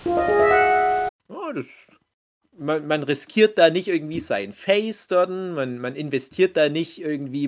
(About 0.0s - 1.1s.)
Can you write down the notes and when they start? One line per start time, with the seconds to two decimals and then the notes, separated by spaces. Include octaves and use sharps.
0.06 F4
0.17 D#5
0.28 G#4
0.40 E5
0.51 F#5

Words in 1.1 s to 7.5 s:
Ja, das, man, man riskiert da nicht irgendwie sein Face dort, man, man investiert da nicht irgendwie